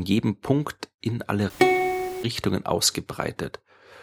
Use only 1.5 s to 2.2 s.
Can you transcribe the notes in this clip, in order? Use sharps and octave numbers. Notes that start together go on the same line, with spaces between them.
F#4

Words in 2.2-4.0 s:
Richtungen ausgebreitet.